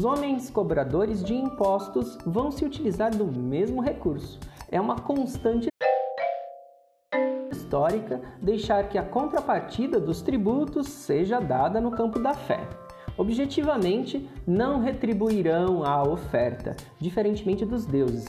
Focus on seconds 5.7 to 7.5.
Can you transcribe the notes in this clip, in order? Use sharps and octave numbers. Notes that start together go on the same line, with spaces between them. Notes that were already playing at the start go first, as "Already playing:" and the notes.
B4 C5 D5 D#5 F#5 G5
C#5 E5 F5
C4 D4 C5 D5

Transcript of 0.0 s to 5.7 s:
homens cobradores de impostos vão se utilizar do mesmo recurso, é uma constante